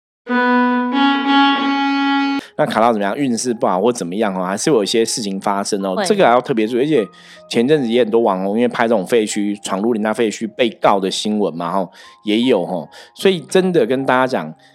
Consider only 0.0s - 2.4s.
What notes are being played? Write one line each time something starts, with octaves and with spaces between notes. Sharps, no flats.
B3
C#4
C#4
C#4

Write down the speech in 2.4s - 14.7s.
那卡到怎么样？运势不好或怎么样哦，还是有一些事情发生哦。这个还要特别注意。而且前阵子也很多网红因为拍这种废墟闯入人家废墟被告的新闻嘛，哈，也有哈。所以真的跟大家讲。